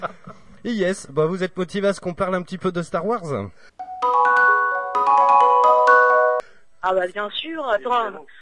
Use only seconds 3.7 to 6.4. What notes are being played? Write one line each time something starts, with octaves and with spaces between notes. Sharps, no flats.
F#5
B4 B5 D#6
G#5 C#6
F#5 C#6 F#6
C#6 F#6
G#4
C#5 F#5
G#4 B5 D#6
G#5 C#6
C#5 F#5 B5
G#5 C#6
B4 B5
D#5 F#5 B5 D#6
B4 C#6 F#6
D#5 F#5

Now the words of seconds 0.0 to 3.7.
Yes, bah vous êtes motivé à ce qu'on parle un petit peu de Star Wars